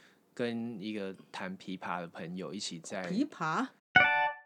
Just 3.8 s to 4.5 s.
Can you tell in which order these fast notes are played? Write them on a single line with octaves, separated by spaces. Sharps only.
F#5 D5 A5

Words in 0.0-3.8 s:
跟一个弹琵琶的朋友一起在琵琶？